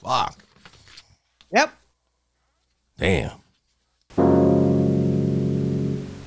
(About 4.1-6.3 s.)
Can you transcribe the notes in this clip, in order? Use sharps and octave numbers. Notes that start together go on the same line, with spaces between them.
F#2 C#3 F3 F#3 G#3 A#3